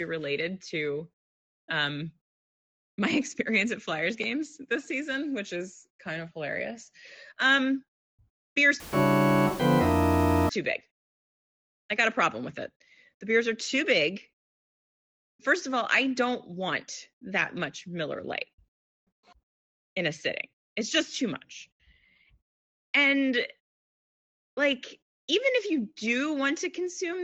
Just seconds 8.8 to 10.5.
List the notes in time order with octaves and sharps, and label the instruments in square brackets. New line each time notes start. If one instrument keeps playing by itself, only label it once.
[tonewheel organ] C#3 G3 D4 E4 F#4 C#5
D3 F3 B3 B4 C5 G5
F2 A#3 D4 E4 D#5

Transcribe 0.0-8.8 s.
related to um my experience at Flyers games this season, which is kind of hilarious. Um beer's